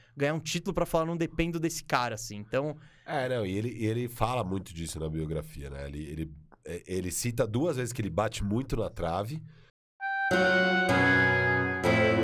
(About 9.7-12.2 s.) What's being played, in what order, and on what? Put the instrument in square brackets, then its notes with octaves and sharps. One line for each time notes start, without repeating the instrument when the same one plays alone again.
[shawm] G5
[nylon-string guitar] F#3 F4 [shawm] F#5
[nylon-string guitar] F#2 B2 C#4 [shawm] G#4
[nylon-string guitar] F2 A2 F3 [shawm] E4